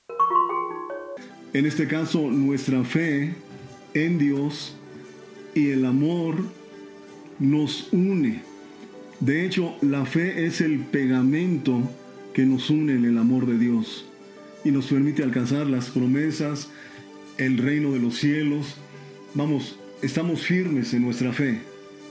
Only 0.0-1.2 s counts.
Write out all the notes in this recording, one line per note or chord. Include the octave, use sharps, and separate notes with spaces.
A#4
C#6
F4 C6
G#4 G5
D#4
C#5